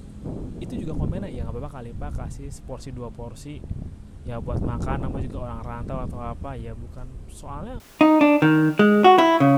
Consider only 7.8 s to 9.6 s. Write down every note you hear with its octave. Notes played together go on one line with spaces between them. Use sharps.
D#4
D4
D#3
G#3
F#4
E4
C#3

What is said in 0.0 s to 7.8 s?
Itu juga komennya ya nggak apa-apa kali pak kasih porsi dua porsi. Ya buat makan nama juga orang rantau atau apa. Ya bukan. Soalnya